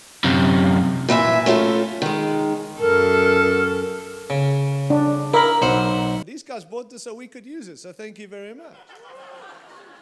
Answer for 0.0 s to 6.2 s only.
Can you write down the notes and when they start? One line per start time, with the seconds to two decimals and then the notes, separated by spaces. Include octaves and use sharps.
0.24 F#2 C3
1.09 A#2 E3 E5 G#5
1.46 A3 C#4 F4 A4 A#4
2.02 D#3 G#3
2.80 F#2 A4 A#4
4.30 C#3
4.90 D4
5.34 E4 A#4 B5
5.62 B1 C5 F#5